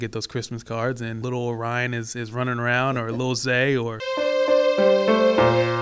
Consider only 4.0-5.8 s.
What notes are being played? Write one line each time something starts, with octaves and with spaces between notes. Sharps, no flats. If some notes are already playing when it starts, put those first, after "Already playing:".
Already playing: C5
D4
D4
G3
A3
A#2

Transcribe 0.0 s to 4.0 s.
get those Christmas cards and little Orion is, is running around or little Zay or